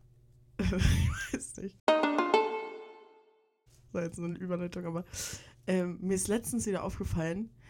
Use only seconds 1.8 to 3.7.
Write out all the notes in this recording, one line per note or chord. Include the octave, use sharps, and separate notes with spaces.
D#4
D4
F4
A4